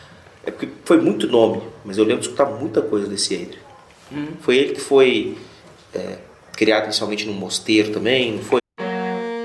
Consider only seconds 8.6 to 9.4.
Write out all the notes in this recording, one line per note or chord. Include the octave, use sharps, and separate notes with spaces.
F#3 A#3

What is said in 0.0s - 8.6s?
é porque foi muito nome, mas eu lembro de escutar muita coisa desse Adrian. Uhum. Foi ele que foi é, criado inicialmente num mosteiro também, não foi?